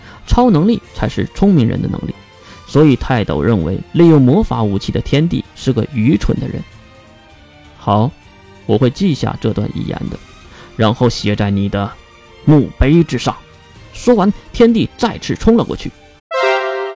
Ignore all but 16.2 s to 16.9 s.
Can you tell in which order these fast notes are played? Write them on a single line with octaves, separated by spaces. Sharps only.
E5 C5 F5 A#5 G4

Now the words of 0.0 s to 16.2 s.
超能力才是聪明人的能力。所以泰斗认为利用魔法武器的天帝是个愚蠢的人。好，我会记下这段遗言的，然后写在你的墓碑之上。说完，天帝再次冲了过去，